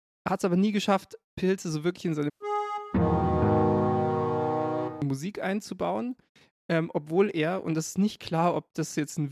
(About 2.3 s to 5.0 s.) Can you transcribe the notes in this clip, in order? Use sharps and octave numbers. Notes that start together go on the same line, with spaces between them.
G#4
E2 G#2 B2 D#3 F3
G#2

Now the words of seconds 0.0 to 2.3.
hat es aber nie geschafft, Pilze so wirklich in seine